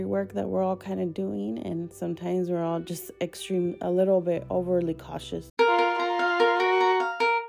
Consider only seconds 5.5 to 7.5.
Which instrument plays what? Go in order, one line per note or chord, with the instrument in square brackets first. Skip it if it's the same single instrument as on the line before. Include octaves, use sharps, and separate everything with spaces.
[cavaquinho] A#4
[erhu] F4
[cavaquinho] A#4
[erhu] F4 [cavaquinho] A#5
[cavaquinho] F5
A#4
[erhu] F#4 [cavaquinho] A#4
[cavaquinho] A#5
F5
A#4